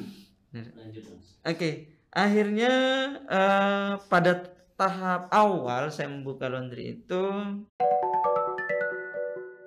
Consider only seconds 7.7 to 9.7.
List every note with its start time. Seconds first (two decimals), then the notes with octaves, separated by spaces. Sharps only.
7.80 B4 F#5
7.84 D5
7.91 F#5
8.02 F#4 A5
8.14 A5
8.24 B4 D5 D6
8.36 E6
8.47 F#4
8.58 A6
8.69 B4 D5 B6
8.81 F#6
8.92 F#4
9.14 B4 D5
9.36 F#4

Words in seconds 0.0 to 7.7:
Benar. Lanjut Mas. Oke, akhirnya eh, pada tahap awal saya membuka laundry itu